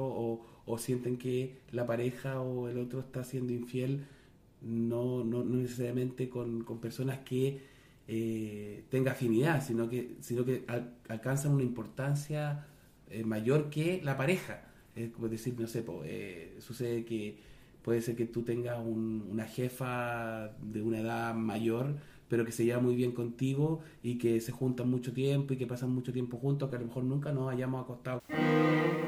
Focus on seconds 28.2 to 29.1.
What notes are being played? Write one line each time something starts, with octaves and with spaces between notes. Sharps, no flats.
D#3 F3 B3